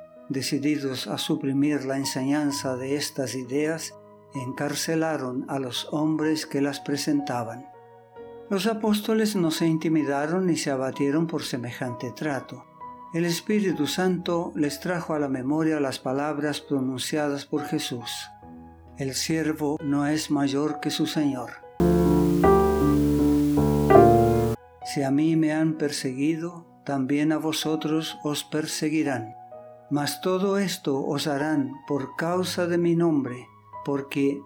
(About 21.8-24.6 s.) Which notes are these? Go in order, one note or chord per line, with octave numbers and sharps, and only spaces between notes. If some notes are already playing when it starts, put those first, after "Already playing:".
Already playing: D2 F3
D3
D2 G4
D3
D3
D2
G4
A#2 F4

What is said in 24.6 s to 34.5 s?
Si a mí me han perseguido, también a vosotros os perseguirán. Mas todo esto os harán por causa de mi nombre, porque